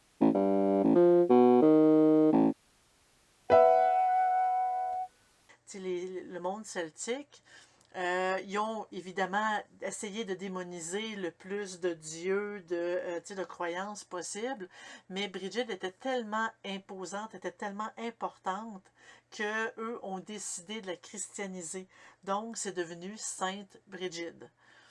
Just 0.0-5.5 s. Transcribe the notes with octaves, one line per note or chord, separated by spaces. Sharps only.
A1
G2
A1
F3
B2
D#3
A1
B4 E5 F#5